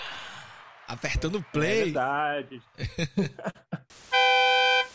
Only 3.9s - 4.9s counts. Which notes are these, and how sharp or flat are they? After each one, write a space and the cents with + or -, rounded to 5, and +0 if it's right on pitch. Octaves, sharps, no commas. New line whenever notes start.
B4 +35 G5 +0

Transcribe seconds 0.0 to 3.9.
Apertando play. É verdade.